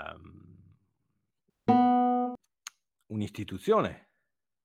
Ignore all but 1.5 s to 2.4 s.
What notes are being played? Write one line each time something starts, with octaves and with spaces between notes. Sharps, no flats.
B3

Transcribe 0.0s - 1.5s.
um,